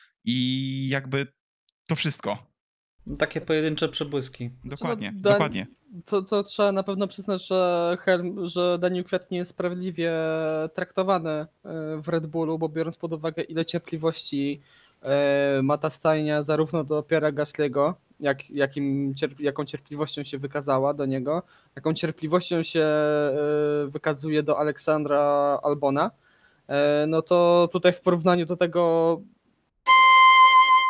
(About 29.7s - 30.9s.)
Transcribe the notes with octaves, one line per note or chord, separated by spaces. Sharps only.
C6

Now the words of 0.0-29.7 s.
I jakby to wszystko. Takie pojedyncze przebłyski. Dokładnie, no, Dan- dokładnie. To, to trzeba na pewno przyznać, że, Helm, że Daniel Kwiat nie jest sprawiedliwie traktowany e, w Red Bullu, bo biorąc pod uwagę ile cierpliwości e, ma ta stajnia zarówno do Piera Gasly'ego, jak, jakim, jaką cierpliwością się wykazała do niego, jaką cierpliwością się e, wykazuje do Aleksandra Albona, no to tutaj w porównaniu do tego